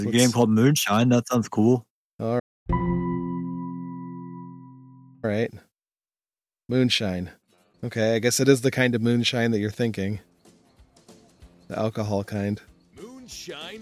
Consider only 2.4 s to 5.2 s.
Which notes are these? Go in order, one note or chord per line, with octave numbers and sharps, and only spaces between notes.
C3 F3 B5